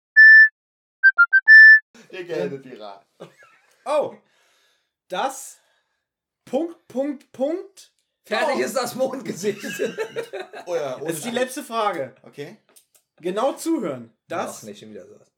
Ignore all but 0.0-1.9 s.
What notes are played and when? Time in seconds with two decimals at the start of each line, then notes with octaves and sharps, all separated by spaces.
0.17 A6
1.04 G6
1.18 F6
1.33 G6
1.48 A6